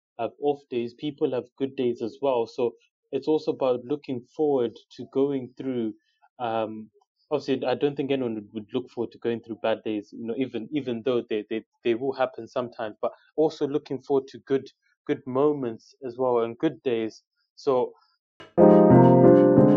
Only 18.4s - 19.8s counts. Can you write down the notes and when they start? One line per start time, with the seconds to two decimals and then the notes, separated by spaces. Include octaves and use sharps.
18.58 F3 G#3 D#4 G4
18.90 C3 F3 A#3
19.23 G3 D4 F4 C5
19.56 D3 G#3 C4